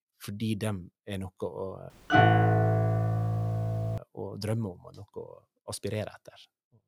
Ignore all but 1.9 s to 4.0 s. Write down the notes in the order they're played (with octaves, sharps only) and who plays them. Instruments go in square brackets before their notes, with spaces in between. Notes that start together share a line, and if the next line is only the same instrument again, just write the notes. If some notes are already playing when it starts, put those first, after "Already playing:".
[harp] A1 E4 F#5 F#6